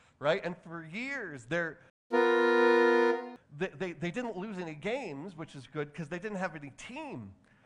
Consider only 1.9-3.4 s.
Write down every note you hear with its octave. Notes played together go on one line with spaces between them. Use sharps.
B3 F4 A#4